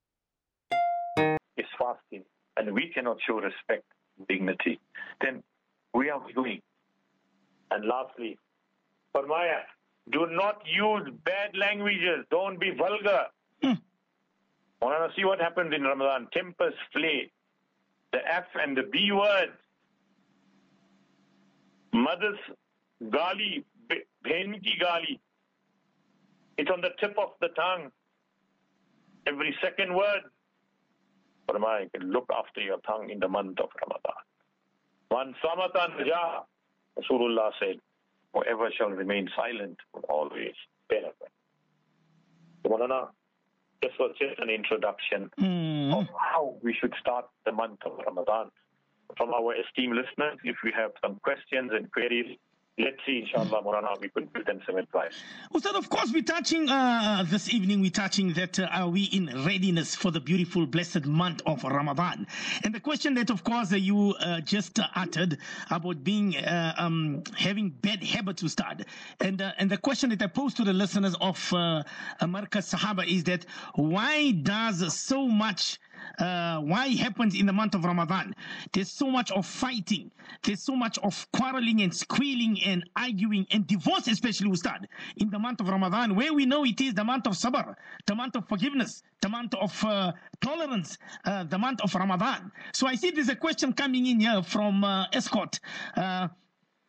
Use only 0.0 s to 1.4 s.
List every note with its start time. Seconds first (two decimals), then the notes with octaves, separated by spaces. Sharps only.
0.72 F5
1.17 D#3